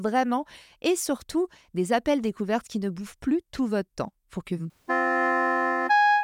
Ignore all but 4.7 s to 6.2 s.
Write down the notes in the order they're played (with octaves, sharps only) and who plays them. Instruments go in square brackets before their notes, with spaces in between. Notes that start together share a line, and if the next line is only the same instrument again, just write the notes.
[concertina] C4 F4
[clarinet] G#5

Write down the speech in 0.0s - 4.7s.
vraiment et surtout des appels découvertes qui ne bouffent plus tout votre temps pour que vous